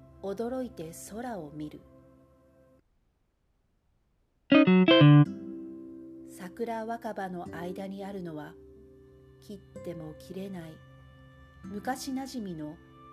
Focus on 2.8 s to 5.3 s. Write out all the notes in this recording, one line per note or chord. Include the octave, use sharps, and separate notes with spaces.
C#4 D#4
F#3
E4 C5
D3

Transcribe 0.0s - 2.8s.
驚いて空を見る。